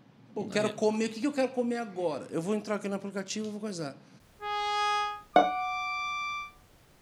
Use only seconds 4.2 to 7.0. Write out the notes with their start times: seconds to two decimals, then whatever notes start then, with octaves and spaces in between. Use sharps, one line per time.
4.42 G#4
5.36 F#5 D6